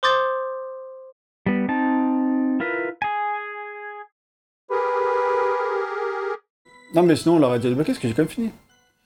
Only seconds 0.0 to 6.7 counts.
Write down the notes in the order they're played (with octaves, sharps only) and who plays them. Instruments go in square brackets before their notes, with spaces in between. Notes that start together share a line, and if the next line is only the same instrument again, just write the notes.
[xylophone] C5 C6 D6 D#6 G6 A6
[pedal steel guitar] G3 B3
C4 D#4 A5
E4 F4 A#4 B4
G#4 G#5
[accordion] G4 G#4 A#4 [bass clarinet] B4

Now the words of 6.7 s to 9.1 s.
Non, mais sinon on l'aurait déjà débloqué parce que j'ai quand même fini.